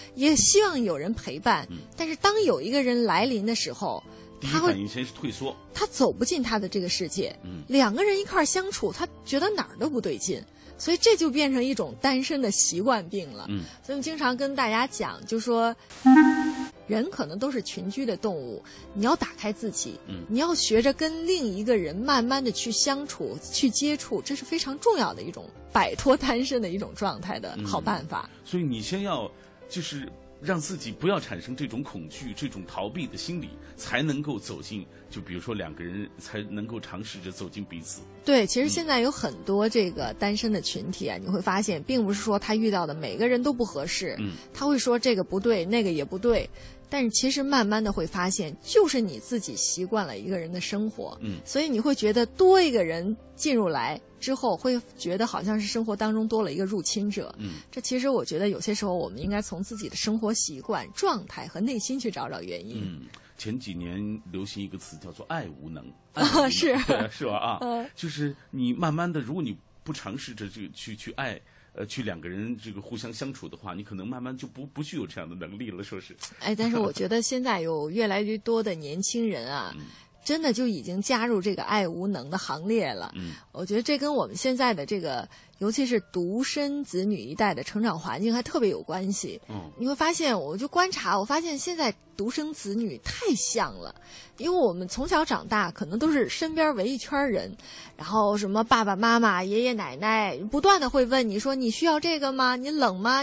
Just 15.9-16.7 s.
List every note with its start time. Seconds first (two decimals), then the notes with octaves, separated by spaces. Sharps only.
16.06 C4
16.15 D#4